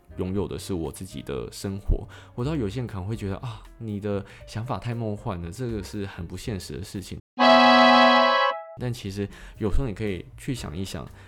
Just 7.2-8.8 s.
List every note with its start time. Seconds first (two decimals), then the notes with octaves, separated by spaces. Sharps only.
7.39 B3 C5 C#5 E5 G#5 B5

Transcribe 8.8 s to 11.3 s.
但其实有时候你可以去想一想，